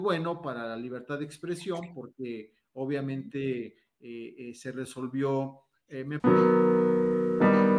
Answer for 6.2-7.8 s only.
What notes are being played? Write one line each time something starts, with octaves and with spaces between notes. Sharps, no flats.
D#3 F#3 B3
D#3 G3 B3 D#4